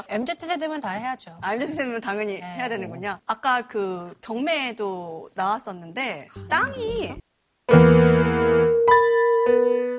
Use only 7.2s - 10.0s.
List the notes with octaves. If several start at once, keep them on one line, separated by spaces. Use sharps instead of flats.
E2 A#3 B3
A#4
B5 A6
B3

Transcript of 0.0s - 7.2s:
MZ세대면 다 해야죠. 아, MZ세대는 당연히 해야 되는군요. 아까 그 경매에도 나왔었는데, 땅이